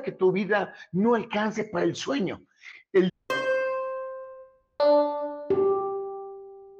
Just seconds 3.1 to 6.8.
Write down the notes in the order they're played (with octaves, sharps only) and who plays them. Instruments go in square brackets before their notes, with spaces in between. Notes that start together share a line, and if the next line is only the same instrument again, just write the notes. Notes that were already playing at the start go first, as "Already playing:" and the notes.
[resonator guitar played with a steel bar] C5
[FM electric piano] D4
[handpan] G4